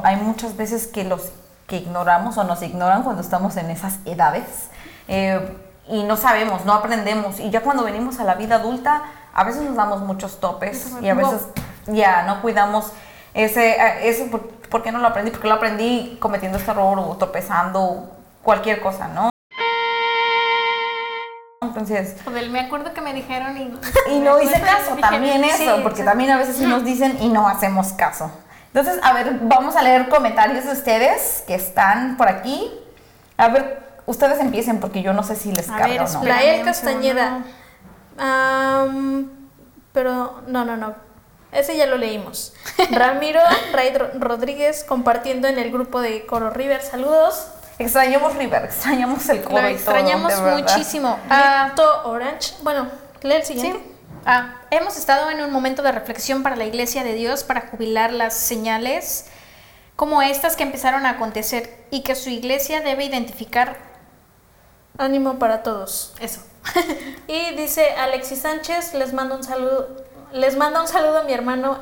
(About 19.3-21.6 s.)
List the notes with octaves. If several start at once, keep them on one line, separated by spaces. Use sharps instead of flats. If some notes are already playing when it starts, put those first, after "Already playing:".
A#4 C6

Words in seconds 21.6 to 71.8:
Entonces... me acuerdo que me dijeron y... Y no hice caso, también eso, porque también a veces nos dicen y no hacemos caso. Entonces, a ver, vamos a leer comentarios de ustedes que están por aquí. A ver, ustedes empiecen porque yo no sé si les a carga o no. Lael Castañeda. pero, no, no, no. Ese ya lo leímos. Ramiro Ray Rodríguez compartiendo en el grupo de Coro River. Saludos. Extrañamos River, extrañamos el coro. Lo extrañamos muchísimo. Ah, Orange. Bueno, lee el siguiente. Ah, hemos estado en un momento de reflexión para la Iglesia de Dios para jubilar las señales como estas que empezaron a acontecer y que su iglesia debe identificar. Ánimo para todos. Eso. y dice Alexis Sánchez, les mando un saludo, les mando un saludo a mi hermano